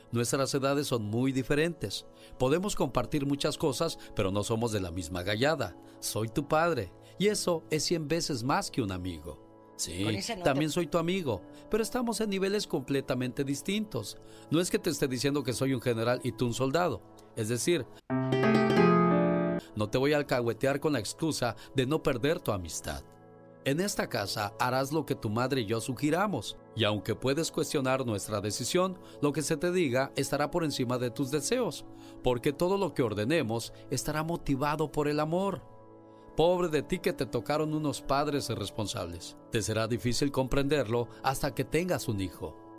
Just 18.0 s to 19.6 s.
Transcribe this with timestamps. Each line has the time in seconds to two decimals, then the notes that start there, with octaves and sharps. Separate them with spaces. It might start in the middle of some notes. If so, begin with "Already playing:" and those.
18.10 C3
18.32 G4
18.43 A3 G#4
18.55 G4
18.70 G4
18.76 F3 G#4
19.11 D4